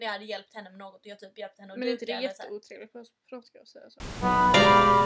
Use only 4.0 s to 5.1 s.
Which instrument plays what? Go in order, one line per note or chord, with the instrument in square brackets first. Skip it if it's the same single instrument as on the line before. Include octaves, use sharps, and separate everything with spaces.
[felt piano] B1 [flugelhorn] B3 [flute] B5
[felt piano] B2 G#3 [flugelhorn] G4 [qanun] D5 F5 A#5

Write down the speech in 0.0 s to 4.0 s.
När jag hade hjälpt henne med något och jag typ hjälpte henne att Men är inte det jätteotrevligt på franska att säga så?